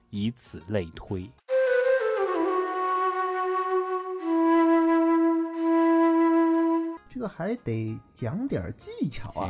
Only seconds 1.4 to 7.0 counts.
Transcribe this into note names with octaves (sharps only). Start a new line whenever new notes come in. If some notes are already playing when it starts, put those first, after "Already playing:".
C5
B4
C5
A4
G4
F#4
E4
G4
F#4
E4
E4